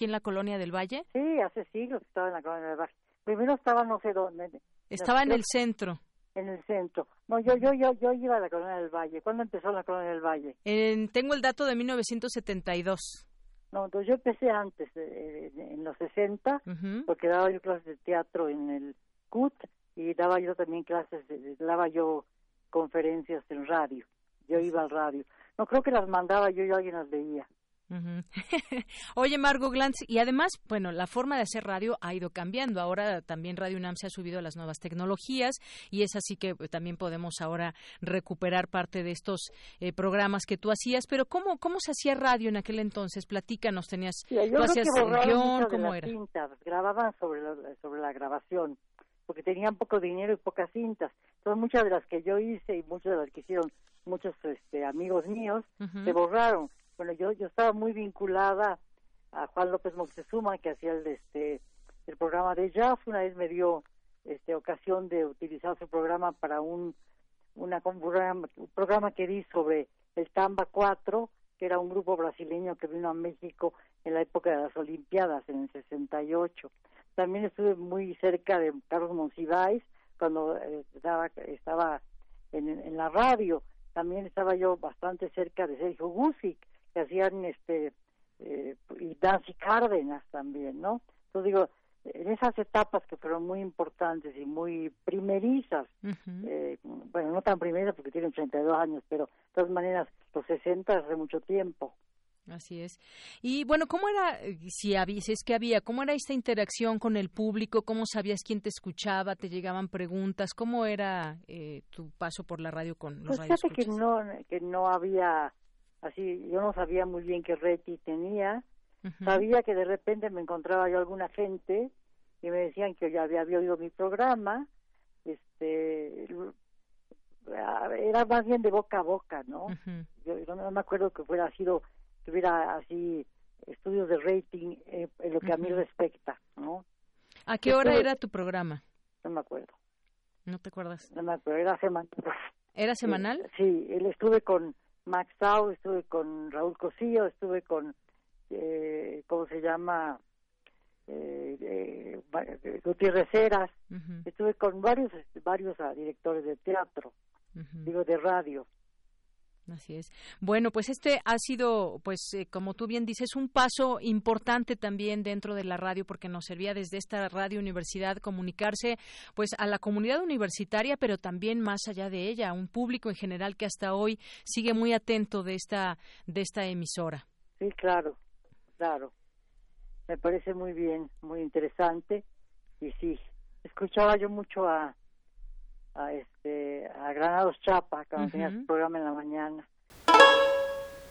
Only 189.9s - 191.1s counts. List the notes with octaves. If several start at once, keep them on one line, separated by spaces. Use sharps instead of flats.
E4
A4
C#5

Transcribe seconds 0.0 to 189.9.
en la colonia del Valle? Sí, hace siglos que estaba en la colonia del Valle. Primero estaba no sé dónde, estaba en el centro. En el centro. No, yo, yo, yo, yo iba a la Colonia del Valle. ¿Cuándo empezó la Colonia del Valle? tengo el dato de 1972. No, entonces yo empecé antes, en los 60, porque daba yo clases de teatro en el CUT y daba yo también clases, daba yo conferencias en radio. Yo iba al radio. No creo que las mandaba yo y alguien las veía. Oye, Margo Glantz, y además, bueno, la forma de hacer radio ha ido cambiando. Ahora también Radio UNAM se ha subido a las nuevas tecnologías y es así que eh, también podemos ahora recuperar parte de estos eh, programas que tú hacías. Pero ¿cómo, cómo se hacía radio en aquel entonces? Platícanos, tenías, tú hacías guion, ¿cómo era? Cintas, grababan sobre la, sobre la grabación, porque tenían poco dinero y pocas cintas. Entonces muchas de las que yo hice y muchas de las que hicieron muchos este, amigos míos se borraron bueno, yo, yo estaba muy vinculada a Juan López Moctezuma, que hacía el, este, el programa de jazz. Una vez me dio este, ocasión de utilizar su programa para un, un, programa, un programa que di sobre el Tamba 4, que era un grupo brasileño que vino a México en la época de las Olimpiadas, en el 68. También estuve muy cerca de Carlos Monsiváis cuando eh, estaba, estaba en, en, la radio. También estaba yo bastante cerca de Sergio Gusic, que hacían este eh, y Nancy Cárdenas también, ¿no? Entonces digo, en esas etapas que fueron muy importantes y muy primerizas, eh, bueno, no tan primerizas porque tienen 82 años, pero de todas maneras, los 60 hace mucho tiempo. Así es. Y bueno, ¿cómo era, si, había, es que había, cómo era esta interacción con el público? ¿Cómo sabías quién te escuchaba? ¿Te llegaban preguntas? ¿Cómo era eh, tu paso por la radio con los pues fíjate que no, que no había así yo no sabía muy bien qué reti tenía. Sabía que de repente me encontraba yo alguna gente y me decían que ya había, oído mi programa este era más bien de boca a boca no yo, no me acuerdo que fuera sido que hubiera así estudios de rating eh, en lo que a mí respecta no a qué hora era tu programa no me acuerdo. No te acuerdas. No me acuerdo era semanal. Era semanal sí él estuve con Max Sau, estuve con Raúl Cosillo, estuve con, eh, ¿cómo se llama? Eh, eh, Gutiérrez Heras, estuve con varios varios ah, directores de teatro, digo de radio. Así es. Bueno, pues este ha sido, pues eh, como tú bien dices, un paso importante también dentro de la radio porque nos servía desde esta radio universidad comunicarse, pues a la comunidad universitaria, pero también más allá de ella, a un público en general que hasta hoy sigue muy atento de esta de esta emisora. Sí, claro, claro. Me parece muy bien, muy interesante y sí, escuchaba yo mucho a a este a Granados Chapa cuando tenía su programa en la mañana.